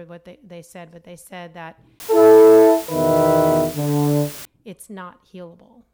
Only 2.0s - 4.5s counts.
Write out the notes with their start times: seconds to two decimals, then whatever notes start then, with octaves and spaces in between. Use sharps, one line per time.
2.11 E4 A4
2.91 E2 B2 D#3 B4 E5
3.76 D3